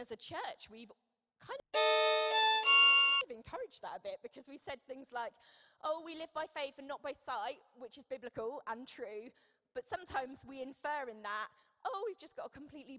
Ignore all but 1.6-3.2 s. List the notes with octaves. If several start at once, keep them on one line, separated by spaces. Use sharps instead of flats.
A4 D#5
A5
C#6 F6